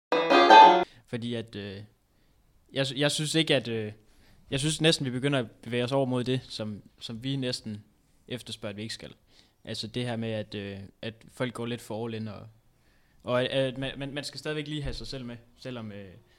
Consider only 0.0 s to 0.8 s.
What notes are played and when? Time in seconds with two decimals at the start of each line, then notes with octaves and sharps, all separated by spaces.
0.12 E3
0.30 C#4 F4 G4 G#4
0.49 G#4 A4 C#5 G5 A5
0.62 F#3 F4